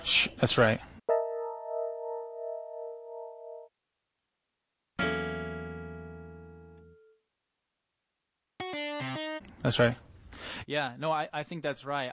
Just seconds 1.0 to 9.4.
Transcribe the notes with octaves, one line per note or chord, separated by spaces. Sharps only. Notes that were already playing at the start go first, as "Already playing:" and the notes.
A#4 D#5 E5 A5 A#5
E2 F#3 A#3 C#4 E4 A4 F6
F#4
D4
C3
D#4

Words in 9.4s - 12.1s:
That's right. Yeah, no, I, I think that's right.